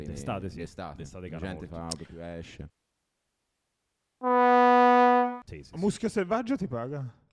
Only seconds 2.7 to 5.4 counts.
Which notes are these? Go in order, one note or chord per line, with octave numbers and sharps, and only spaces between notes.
B3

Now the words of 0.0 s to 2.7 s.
D'estate, sì. d'estate? D'estate La cala gente molto. fa più esce.